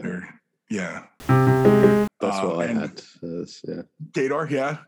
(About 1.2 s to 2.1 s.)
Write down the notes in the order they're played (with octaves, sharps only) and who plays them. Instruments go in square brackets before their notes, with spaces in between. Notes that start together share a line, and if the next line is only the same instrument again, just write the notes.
[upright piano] C3
C3
G#3
G#3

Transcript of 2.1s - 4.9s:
That's Uh, what I had. Uh, yeah. Khador, yeah.